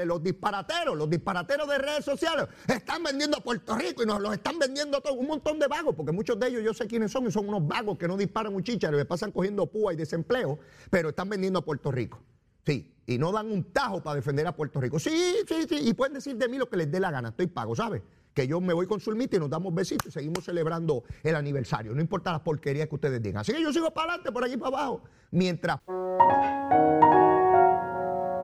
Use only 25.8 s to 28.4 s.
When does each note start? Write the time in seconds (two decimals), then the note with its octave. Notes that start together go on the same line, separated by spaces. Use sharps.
25.88 F#3
26.20 A#5
26.29 C#4 G#5
26.71 D#3 F#5
27.02 A#5
27.12 F#4 G#5
27.53 F#3 F5
27.95 F#3